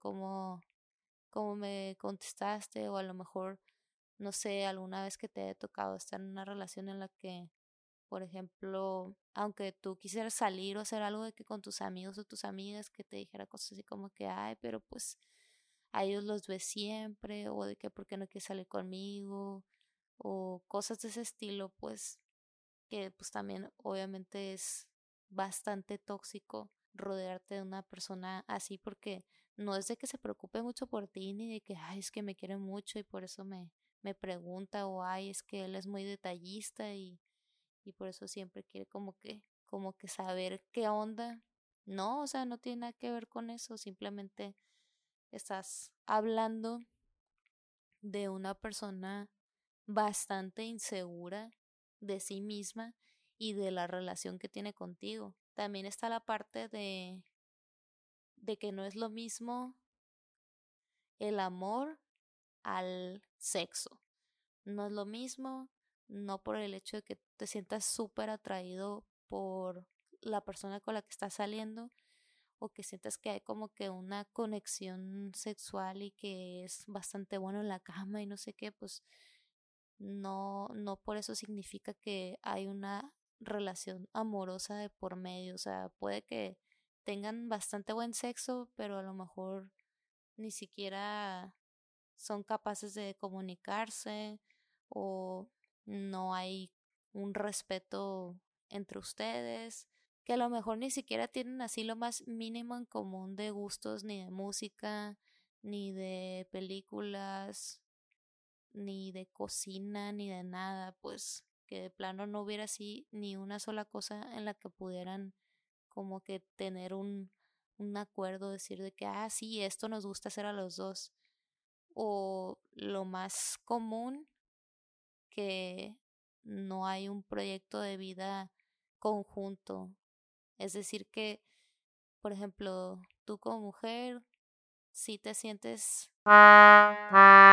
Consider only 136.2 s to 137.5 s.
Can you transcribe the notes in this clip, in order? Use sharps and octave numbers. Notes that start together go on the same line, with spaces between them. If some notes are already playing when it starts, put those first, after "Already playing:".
G#3
G3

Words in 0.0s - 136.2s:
como, como me contestaste, o a lo mejor, no sé, alguna vez que te he tocado estar en una relación en la que Por ejemplo, aunque tú quisieras salir o hacer algo de que con tus amigos o tus amigas que te dijera cosas así como que, ay, pero pues a ellos los ves siempre o de que por qué no quieres salir conmigo o cosas de ese estilo, pues que pues también obviamente es bastante tóxico rodearte de una persona así porque no es de que se preocupe mucho por ti ni de que, ay, es que me quiere mucho y por eso me, me pregunta o, ay, es que él es muy detallista y, y por eso siempre quiere como que, como que saber qué onda. No, o sea, no tiene nada que ver con eso, simplemente estás hablando de una persona bastante insegura de sí misma y de la relación que tiene contigo. También está la parte de de que no es lo mismo el amor al sexo. No es lo mismo, no por el hecho de que te sientas súper atraído por la persona con la que estás saliendo o que sientas que hay como que una conexión sexual y que es bastante bueno en la cama y no sé qué, pues no, no por eso significa que hay una relación amorosa de por medio. O sea, puede que tengan bastante buen sexo, pero a lo mejor ni siquiera son capaces de comunicarse o no hay un respeto entre ustedes, que a lo mejor ni siquiera tienen así lo más mínimo en común de gustos, ni de música, ni de películas, ni de cocina, ni de nada, pues que de plano no hubiera así ni una sola cosa en la que pudieran como que tener un, un acuerdo, decir de que, ah, sí, esto nos gusta hacer a los dos. O lo más común, que no hay un proyecto de vida conjunto. Es decir, que, por ejemplo, tú como mujer, si te sientes